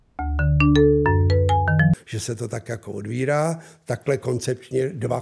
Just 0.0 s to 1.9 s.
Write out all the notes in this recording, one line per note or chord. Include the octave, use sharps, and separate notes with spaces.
D2
D3
D4
A4
F#2
B4
G#5
D#3
F3